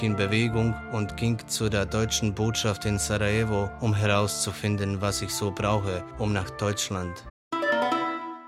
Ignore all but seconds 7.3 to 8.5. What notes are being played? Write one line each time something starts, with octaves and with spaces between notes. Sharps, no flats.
E4
D5
A#3
B3
E4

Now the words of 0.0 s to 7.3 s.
in Bewegung und ging zu der deutschen Botschaft in Sarajevo, um herauszufinden, was ich so brauche, um nach Deutschland